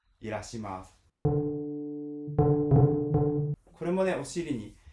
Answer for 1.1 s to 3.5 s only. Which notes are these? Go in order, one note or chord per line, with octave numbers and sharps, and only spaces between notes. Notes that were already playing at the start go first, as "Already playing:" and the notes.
D3
D3
C#3
D3
D3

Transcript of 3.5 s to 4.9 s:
これもね、お尻に、